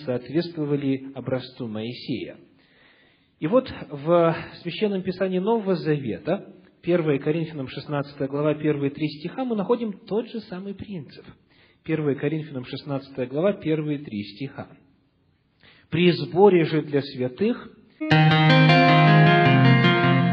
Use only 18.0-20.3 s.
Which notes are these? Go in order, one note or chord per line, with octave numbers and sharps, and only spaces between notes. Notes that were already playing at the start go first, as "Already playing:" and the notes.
Already playing: D#4
D#3
D#3
C4
C4 F4
D#3
G#3
F3
C3
A#3
F3
C3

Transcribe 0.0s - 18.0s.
соответствовали образцу Моисея. И вот в Священном Писании Нового Завета, 1 Коринфянам 16 глава, первые три стиха, мы находим тот же самый принцип– 1 Коринфянам 16 глава, первые три стиха. «При сборе же для святых